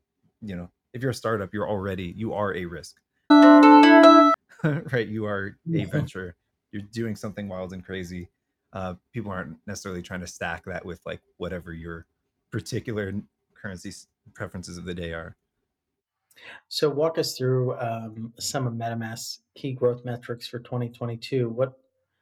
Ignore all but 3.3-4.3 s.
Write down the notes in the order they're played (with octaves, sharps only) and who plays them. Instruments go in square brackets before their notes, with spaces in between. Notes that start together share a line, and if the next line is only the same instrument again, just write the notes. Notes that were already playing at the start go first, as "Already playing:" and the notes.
Already playing: [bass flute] D4 [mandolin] E5
[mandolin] C4
A4
E4
E5